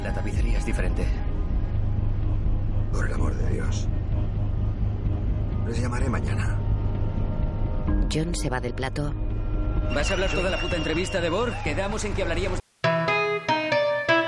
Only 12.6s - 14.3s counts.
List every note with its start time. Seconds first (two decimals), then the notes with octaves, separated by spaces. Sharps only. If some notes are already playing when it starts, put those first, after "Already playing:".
12.84 E3
13.08 G#4
13.49 D#4
13.72 D5
14.09 E4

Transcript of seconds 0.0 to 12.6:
la tapicería es diferente. Por el amor de Dios. Les llamaré mañana. John se va del plató. ¿Vas a hablar toda la puta entrevista de Borg? Quedamos en que hablaríamos